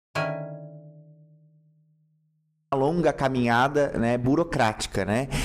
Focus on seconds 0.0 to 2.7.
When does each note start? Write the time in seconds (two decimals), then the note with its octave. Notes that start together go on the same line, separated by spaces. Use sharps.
0.15 D3 D#3 C#4 E4 A#4 G#5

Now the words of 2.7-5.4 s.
longa caminhada né, burocrática, né?